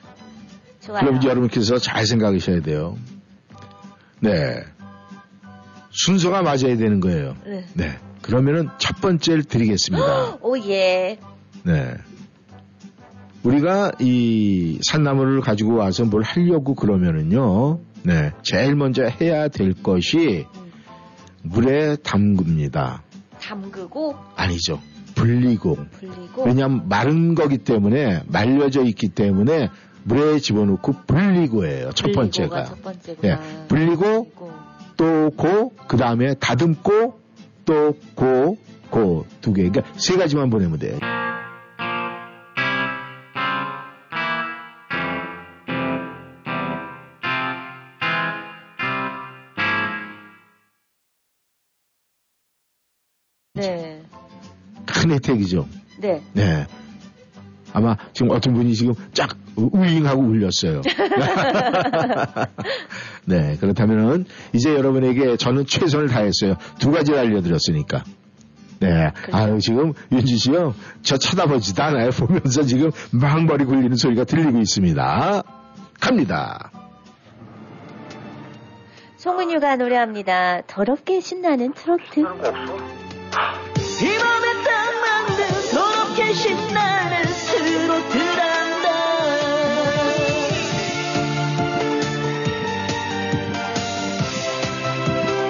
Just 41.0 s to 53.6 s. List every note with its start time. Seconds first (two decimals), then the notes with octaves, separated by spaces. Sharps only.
41.01 A#2 F3 A#3
41.79 A#2 F3 A#3
42.57 C3 G3 C#4 E4
43.35 C#3 G3 C4 F4
44.12 E3 A#3 E4
44.91 F2 E3 G3 C#4
45.68 F2 C3 E3 G3
46.46 E2 C3 G3
47.23 C3 F3 C4 F4
48.02 E3 G#3 C4 F4
48.79 C3 G3 C4 F4
49.57 G#2 F3 A#3 C#4 E4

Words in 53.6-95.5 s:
네. 큰 혜택이죠. 네. 네. 아마 지금 어떤 분이 지금 쫙 우잉하고 울렸어요. 네, 그렇다면은 이제 여러분에게 저는 최선을 다했어요. 두 가지를 알려드렸으니까. 네. 아유, 지금 윤지 씨요. 저 쳐다보지도 않아요. 보면서 지금 막 머리 굴리는 소리가 들리고 있습니다. 갑니다. 송은유가 노래합니다. 더럽게 신나는 트로트.